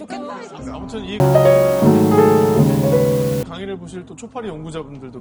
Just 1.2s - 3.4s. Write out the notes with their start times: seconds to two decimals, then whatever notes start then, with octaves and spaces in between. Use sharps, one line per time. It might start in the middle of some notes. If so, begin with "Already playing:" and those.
Already playing: C#2 C#3 F#3 C#4
1.35 D#5
1.45 C#5
1.82 G#2 D#3 F#3 A3
2.11 G#4
2.18 A4
2.56 D#2 C#3 G#3
2.83 C#5
2.92 B4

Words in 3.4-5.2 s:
강의를 보실 또 초파리 연구자분들도